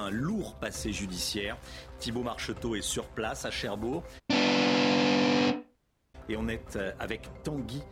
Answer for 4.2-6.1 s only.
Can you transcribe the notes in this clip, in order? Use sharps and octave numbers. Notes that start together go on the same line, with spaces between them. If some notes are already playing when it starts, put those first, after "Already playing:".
B3 D4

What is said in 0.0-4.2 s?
un lourd passé judiciaire. Thibault Marcheteau est sur place à Cherbourg